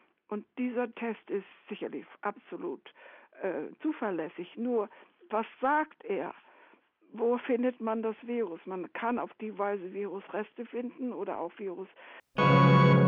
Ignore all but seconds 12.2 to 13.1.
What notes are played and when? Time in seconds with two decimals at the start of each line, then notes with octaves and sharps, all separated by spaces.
12.38 C#3 F3 F#3 G#3 B4 C#6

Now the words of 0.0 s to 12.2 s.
Und dieser Test ist sicherlich absolut äh, zuverlässig. Nur, was sagt er? Wo findet man das Virus? Man kann auf die Weise Virusreste finden oder auch Virus,